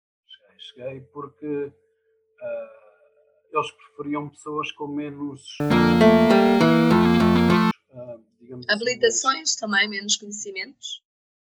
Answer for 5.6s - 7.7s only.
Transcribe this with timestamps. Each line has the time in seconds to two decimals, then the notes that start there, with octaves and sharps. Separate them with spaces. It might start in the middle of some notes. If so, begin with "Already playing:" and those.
Already playing: D3
5.71 F2 A#3
6.01 A3
6.31 G3
6.61 E3
6.90 F2 A3
7.05 A#3
7.20 F2 A3
7.35 A#3
7.50 F3 A3